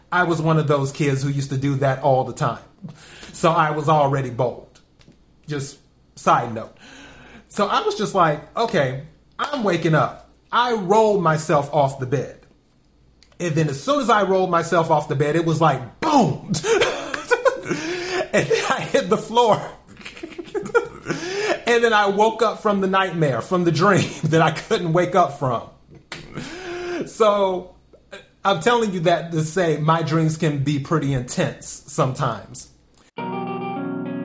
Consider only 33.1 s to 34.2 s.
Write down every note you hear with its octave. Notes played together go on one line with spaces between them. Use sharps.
E2 B2 F#3 A#4
G4
G4
G4
E2 B2 F#3 C#4
C#4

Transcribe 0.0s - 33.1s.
I was one of those kids who used to do that all the time. So I was already bold. Just side note. So I was just like, okay, I'm waking up. I rolled myself off the bed. And then as soon as I rolled myself off the bed, it was like boom. and then I hit the floor. and then I woke up from the nightmare, from the dream that I couldn't wake up from. So I'm telling you that to say my dreams can be pretty intense sometimes.